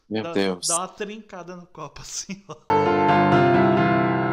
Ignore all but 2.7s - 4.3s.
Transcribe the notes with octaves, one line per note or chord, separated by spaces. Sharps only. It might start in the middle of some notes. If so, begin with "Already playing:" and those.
Already playing: G1 G2 A4 A#4
D3 F4
G1 F4
C3 F4
C2 E4
E3 F4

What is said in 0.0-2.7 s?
Meu dá, Deus. Dá uma trincada no copo assim, ó.